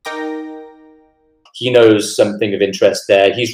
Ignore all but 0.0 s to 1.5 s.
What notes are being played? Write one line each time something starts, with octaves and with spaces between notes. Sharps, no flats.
D#4 A#4 G5 A#5 D6 A#6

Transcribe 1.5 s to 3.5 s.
He knows something of interest there. He's